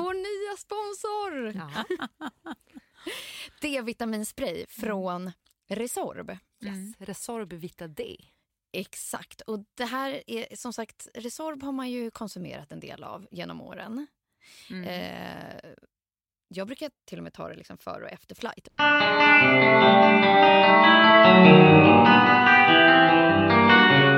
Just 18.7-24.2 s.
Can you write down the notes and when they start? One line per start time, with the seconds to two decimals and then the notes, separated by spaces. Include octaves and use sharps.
18.79 D4
19.00 G#3
19.20 D4
19.41 C3
19.62 A3
19.82 G3
20.02 D4
20.23 G3
20.43 D#4
20.63 A3
20.84 E4
21.04 A3
21.25 F#3
21.45 D#3
21.65 G2
21.85 A#2
22.06 B3
22.27 B3
22.46 G4
22.68 E3
22.88 C4
23.09 E3
23.29 G2
23.50 A#3
23.70 F#4
23.90 C#3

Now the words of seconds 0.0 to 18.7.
Vår nya sponsor! Ja. D-vitaminspray från Resorb. Yes. Resorb Vita D. Exakt. Och det här är som sagt, Resorb har man ju konsumerat en del av genom åren. Eh, jag brukar till och med ta det liksom före och efter flight.